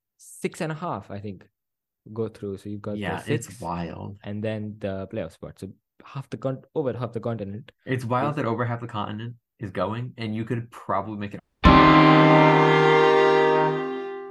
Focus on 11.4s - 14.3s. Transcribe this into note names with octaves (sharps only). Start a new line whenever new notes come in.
D#3 E3 C4 F4 G4 D5 C6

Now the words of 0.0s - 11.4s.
six and a half, I think, go through. So you've got yeah, it's wild, and then the playoff spot. So half the con over half the continent. It's wild that over half the continent is going, and you could probably make an